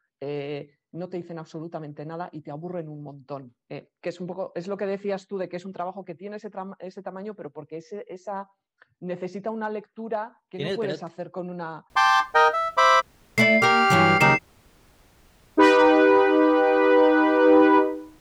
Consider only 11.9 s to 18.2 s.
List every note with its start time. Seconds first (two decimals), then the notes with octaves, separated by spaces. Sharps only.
11.96 G5 A5 C6 D6
12.35 A#4 D#5 G5
12.53 E5
12.77 C5 E5 B5 D6
13.38 A3 E4 D5 C7
13.62 A#3 G4 A#4 F6
13.90 G2 E3 F#3
14.20 D#2 C#3 F#3 D#4 G4 A#4 C7 E7
15.57 D#4 G4 B4